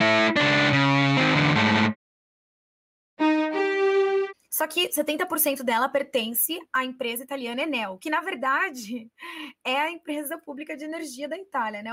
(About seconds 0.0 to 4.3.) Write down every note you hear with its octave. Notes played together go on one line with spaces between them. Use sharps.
A3 E4
C#2 D4
C#3
D#3 C4
E2 D3
G#2 A3
D#4
G4